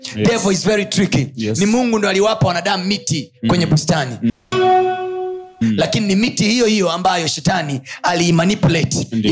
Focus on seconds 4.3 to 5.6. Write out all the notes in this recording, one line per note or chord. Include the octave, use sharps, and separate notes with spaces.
F#4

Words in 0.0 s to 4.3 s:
Yes. devil is very tricky. Yes. ni mungu ndo aliwapa wanadamu miti kwenye bustani.